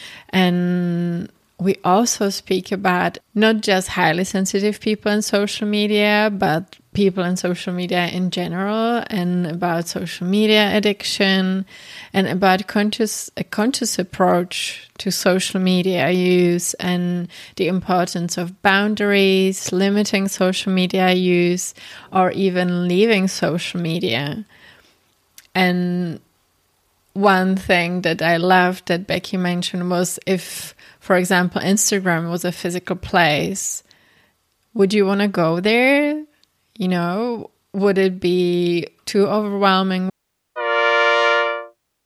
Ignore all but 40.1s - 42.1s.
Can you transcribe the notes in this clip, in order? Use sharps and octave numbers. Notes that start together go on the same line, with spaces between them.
F4 A#4 D5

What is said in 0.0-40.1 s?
And we also speak about not just highly sensitive people in social media, but people in social media in general, and about social media addiction, and about conscious a conscious approach to social media use, and the importance of boundaries, limiting social media use, or even leaving social media. And one thing that I loved that Becky mentioned was if for example, Instagram was a physical place, would you want to go there? You know, would it be too overwhelming?